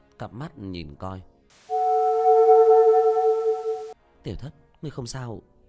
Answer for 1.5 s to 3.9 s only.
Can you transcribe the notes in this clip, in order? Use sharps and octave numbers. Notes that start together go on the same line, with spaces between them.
A4 F#5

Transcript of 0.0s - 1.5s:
Cặp mắt nhìn coi.